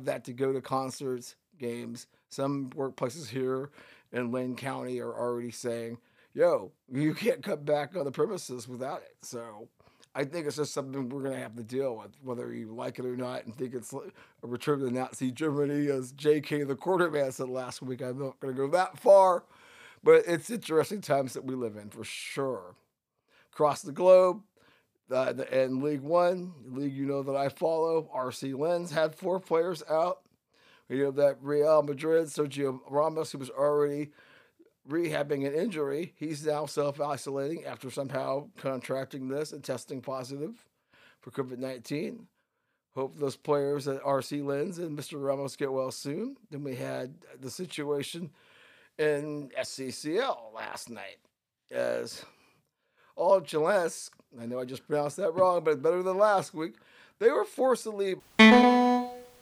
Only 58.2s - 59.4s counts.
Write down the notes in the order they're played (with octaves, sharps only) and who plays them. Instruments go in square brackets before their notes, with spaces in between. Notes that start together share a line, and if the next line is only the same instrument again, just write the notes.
[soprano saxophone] A3
B3
B3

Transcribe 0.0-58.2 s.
that to go to concerts, games. Some workplaces here in Lane County are already saying, yo, you can't cut back on the premises without it. So I think it's just something we're going to have to deal with, whether you like it or not, and think it's a return to Nazi Germany, as J.K. the quarterback said last week. I'm not going to go that far, but it's interesting times that we live in for sure. Across the globe, uh, in League One, league you know that I follow, RC Lens had four players out. We know that Real Madrid, Sergio Ramos, who was already rehabbing an injury, he's now self isolating after somehow contracting this and testing positive for COVID 19. Hope those players at RC Lens and Mr. Ramos get well soon. Then we had the situation in SCCL last night. as all Gillespie, I know I just pronounced that wrong, but better than last week, they were forced to leave